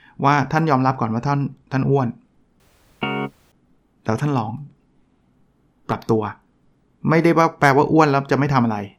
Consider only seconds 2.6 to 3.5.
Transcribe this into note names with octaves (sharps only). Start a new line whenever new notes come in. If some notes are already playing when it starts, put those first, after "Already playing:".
C#3 G#3 F#4 A#4